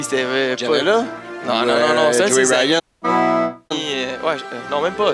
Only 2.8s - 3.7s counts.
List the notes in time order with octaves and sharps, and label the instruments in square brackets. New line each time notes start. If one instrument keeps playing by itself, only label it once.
[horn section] B2 F#3 B3 E4